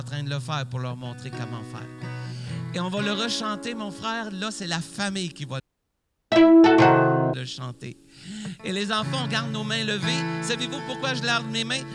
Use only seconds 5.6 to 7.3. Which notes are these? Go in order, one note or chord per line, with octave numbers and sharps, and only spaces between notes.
E4 E5
F#4 A4
C3 D#3 F#4